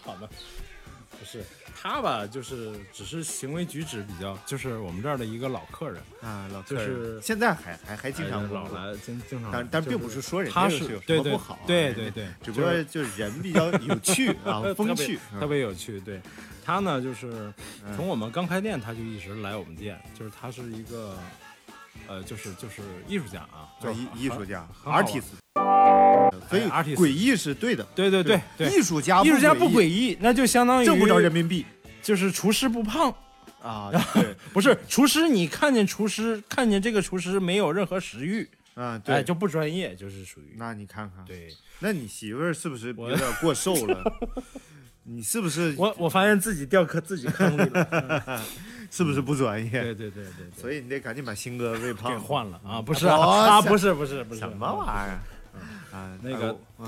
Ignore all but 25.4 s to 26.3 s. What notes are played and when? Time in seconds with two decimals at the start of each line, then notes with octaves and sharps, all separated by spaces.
25.56 D3 G3 B3 D5
25.84 D3 G3 B3
26.12 B2 G3 C4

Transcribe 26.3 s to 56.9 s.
所以哎，artist。诡异是对的，对对对对，艺术家艺术家不诡诡异，那就相当于挣不着人民币就是厨师不胖，啊， 对，不是厨师，你看见厨师，看见这个厨师没有任何食欲，嗯哎，对，就不专业，就是属于。那你看看，对。那你媳妇儿是不是我有点过瘦了？你是不是 我我发现自己掉坑自己坑里了，是不是不专业？对对对对对，所以你得赶紧把新哥喂胖。给。换了。啊，不是哦啊，不是不是不是。什么玩意儿？啊，那个嗯。